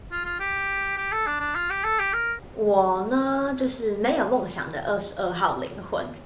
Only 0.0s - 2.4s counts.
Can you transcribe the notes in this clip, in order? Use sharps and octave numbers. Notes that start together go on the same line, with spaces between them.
F4
F4
G4
G4
A4
D4
D4
F4
G4
A4
G4
A#4